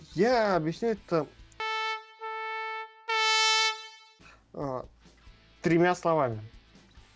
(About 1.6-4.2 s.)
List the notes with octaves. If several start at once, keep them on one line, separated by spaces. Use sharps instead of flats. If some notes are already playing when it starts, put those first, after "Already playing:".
Already playing: A4
A4
A4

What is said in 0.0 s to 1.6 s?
я объясню это